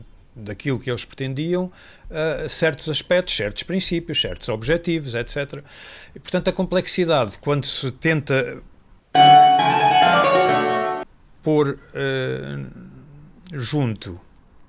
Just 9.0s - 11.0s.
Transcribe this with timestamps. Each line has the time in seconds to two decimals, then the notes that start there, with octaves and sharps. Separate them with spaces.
9.14 D3 F#3 A3 C#4 F#5
9.59 C#3 F3 A3 G#5
9.70 A5
9.80 G#5
9.91 F#5
10.02 F2 F3 G#3 B3 F5
10.13 D5
10.24 C#5
10.35 F#4
10.46 B2 A3 D4